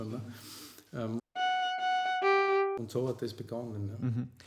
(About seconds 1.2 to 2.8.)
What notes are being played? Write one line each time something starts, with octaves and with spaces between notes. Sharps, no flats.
F#5
F#5
G4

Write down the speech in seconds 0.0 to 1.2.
schon. Ne? Mhm.